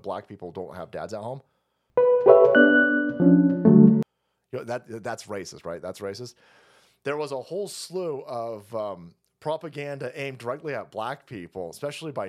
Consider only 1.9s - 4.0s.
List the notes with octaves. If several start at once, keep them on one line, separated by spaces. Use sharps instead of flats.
B4
G4 A4 B4 C#5 E5
B3 D4 D5 F#6
F3 C#4 D4
D3 F#3 G3 A3